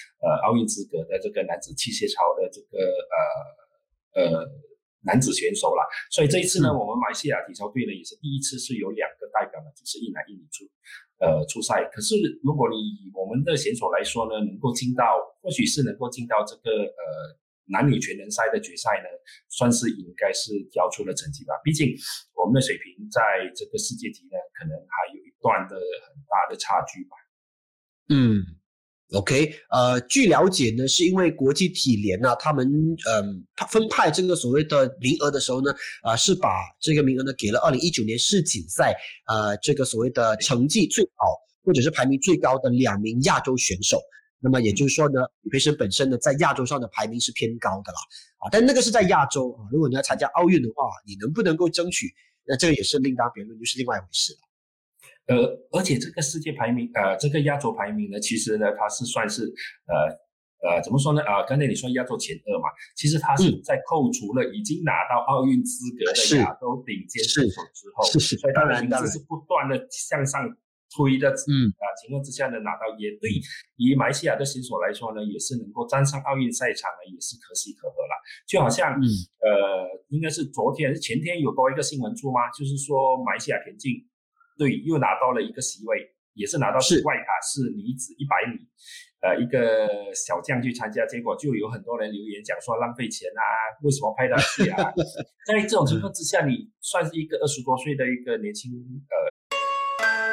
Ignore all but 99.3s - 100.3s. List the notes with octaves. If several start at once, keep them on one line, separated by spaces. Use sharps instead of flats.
C#5
A3 G6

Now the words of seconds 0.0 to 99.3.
呃奥运资格的这个男子器械操的这个呃呃男子选手了。所以这一次呢，我们马来西亚体操队呢也是第一次是有两个代表呢，就是一男一女出呃出赛。可是如果你以我们的选手来说呢，能够进到，或许是能够进到这个呃。男女全能赛的决赛呢，算是应该是交出了成绩吧。毕竟我们的水平在这个世界级呢，可能还有一段的很大的差距吧。嗯，OK，呃，据了解呢，是因为国际体联呢，他们嗯分派这个所谓的名额的时候呢，啊，是把 这个名额呢给了二零一九年世锦赛呃这个所谓的成绩最好或者是排名最高的两名亚洲选手。那么也就是说呢，李培生本身呢在亚洲上的排名是偏高的啦，啊，但那个是在亚洲啊，如果你要参加奥运的话，你能不能够争取？那这个也是另当别论，就是另外一回事了。呃，而且这个世界排名，呃，这个亚洲排名呢，其实呢，它是算是，呃呃，怎么说呢？啊，刚才你说亚洲前二嘛，其实它是在扣除了已经拿到奥运资格的亚洲顶尖选手之后，是是，所以当然这是不断的向上推的，嗯啊情况之下呢，拿到也对于马来西亚的选手来说呢，也是能够站上奥运赛场呢，也是可喜可贺了。就好像，嗯呃，应该是昨天是前天有多一个新闻出吗？就是说马来西亚田径。队，又拿到了一个席位，也是拿到是外卡，是女子一百米，呃，一个小将去参加，结果就有很多人留言讲说浪费钱啊，为什么拍他去啊？在这种情况之下，你算是一个二十多岁的一个年轻呃